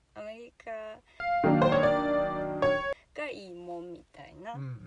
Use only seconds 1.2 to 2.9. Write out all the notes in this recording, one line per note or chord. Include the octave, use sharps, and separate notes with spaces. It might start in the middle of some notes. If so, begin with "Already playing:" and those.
Already playing: F5
D#3 F#3 A#3 D4
C5
C#5
D5
C#5